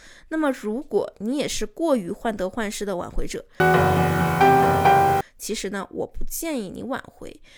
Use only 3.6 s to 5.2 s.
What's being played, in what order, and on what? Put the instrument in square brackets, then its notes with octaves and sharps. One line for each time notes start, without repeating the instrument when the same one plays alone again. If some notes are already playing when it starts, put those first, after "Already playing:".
Already playing: [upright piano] E2 F#4 F#5
F#1
E2
E2
C3 G4 G5
F#1
F#1 G4 G5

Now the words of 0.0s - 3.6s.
那么，如果你也是过于患得患失的挽回者，